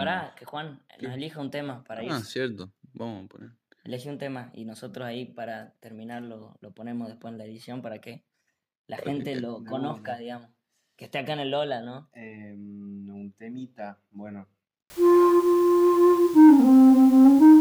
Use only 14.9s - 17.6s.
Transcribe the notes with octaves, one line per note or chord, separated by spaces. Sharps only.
F4
F4
D#4
C#4
A#3
C4
C4
C4
C#4
D#4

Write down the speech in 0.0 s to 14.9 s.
pará, que Juan ¿Qué? nos elija un tema para ir. Ah, cierto. Vamos a poner. Elegí un tema y nosotros ahí para terminarlo lo ponemos después en la edición para que la Para gente te- lo conozca, digamos. Que esté acá en el Lola, ¿no? Eh, un temita, bueno,